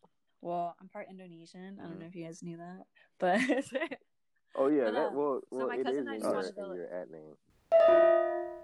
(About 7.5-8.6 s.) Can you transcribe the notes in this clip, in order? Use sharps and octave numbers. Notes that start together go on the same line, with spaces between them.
E5
D#5
F4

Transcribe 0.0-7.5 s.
Well, I'm part Indonesian. I don't Mhm. know if you guys knew that, but Oh yeah, But, that uh, well, so well my it cousin is and I just your, wanted to your ad name.